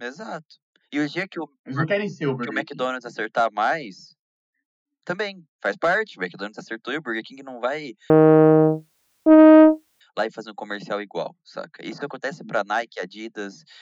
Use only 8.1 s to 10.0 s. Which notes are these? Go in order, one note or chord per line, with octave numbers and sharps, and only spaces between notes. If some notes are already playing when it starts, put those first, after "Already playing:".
Already playing: D#3
D#4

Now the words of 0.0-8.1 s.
exato. E o dia que o, Eles não querem ser o que o. McDonald's acertar mais, também faz parte. O McDonald's acertou e o Burger King não vai